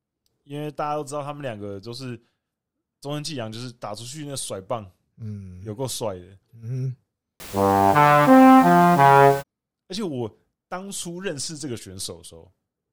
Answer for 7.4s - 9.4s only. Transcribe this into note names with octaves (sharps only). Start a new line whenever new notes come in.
G2
D3
C4
F3
C#3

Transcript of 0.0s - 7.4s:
因为大家都知道他们两个都是中村纪洋，就是打出去那甩棒，嗯，有够帅的，嗯，